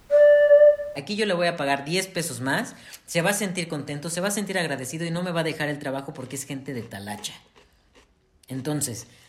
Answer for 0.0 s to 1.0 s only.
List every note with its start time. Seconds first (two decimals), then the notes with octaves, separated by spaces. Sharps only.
0.11 D5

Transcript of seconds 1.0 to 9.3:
Aquí yo le voy a pagar 10 pesos más, se va a sentir contento, se va a sentir agradecido y no me va a dejar el trabajo porque es gente de talacha. Entonces,